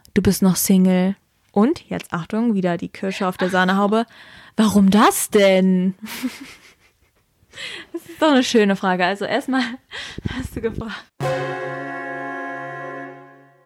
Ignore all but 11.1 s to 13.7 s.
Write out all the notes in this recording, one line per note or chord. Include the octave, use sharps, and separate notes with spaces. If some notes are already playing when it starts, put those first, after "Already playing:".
C#3 C#4 F4 F#4 C5 C#5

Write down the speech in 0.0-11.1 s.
Du bist noch Single. Und, jetzt Achtung, wieder die Kirsche auf der Sahnehaube. Warum das denn? Das ist doch eine schöne Frage. Also erstmal hast du gefragt.